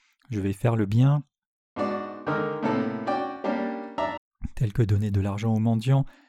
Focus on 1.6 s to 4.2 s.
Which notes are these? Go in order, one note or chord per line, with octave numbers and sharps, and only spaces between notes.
G#2 B3 D4 F#4 D5
D3 D#3 G#3 A#4 E6
A2 C3 A#3 B3 A4
C#4 F#4 D5 G5
G3 A#3 C#4 D4 G4
D4 D5 E5 A#5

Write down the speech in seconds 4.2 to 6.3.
tel que donner de l'argent aux mendiants,